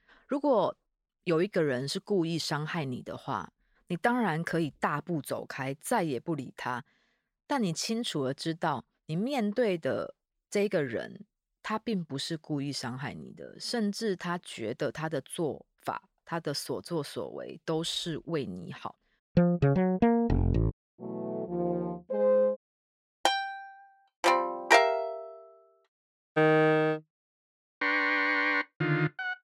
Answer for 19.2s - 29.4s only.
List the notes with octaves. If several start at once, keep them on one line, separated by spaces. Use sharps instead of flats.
F3
C#3
F#3
A#3
F1
A1
B2 E3 F#3 A3
D#2 F3
G#3 C5
G5
F3 G3 C4
G4 A#4 E5 F5
D#3
D4 B4 G5 A#5 C6 C#6
D3 D#3 F4
F#5